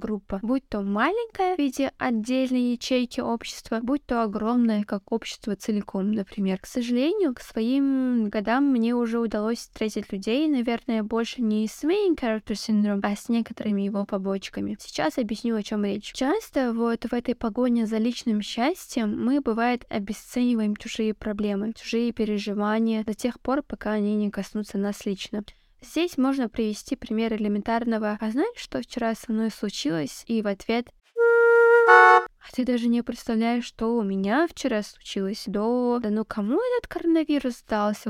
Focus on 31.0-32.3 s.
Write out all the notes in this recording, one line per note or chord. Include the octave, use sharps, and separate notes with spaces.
A#4
F#4 A4 F#5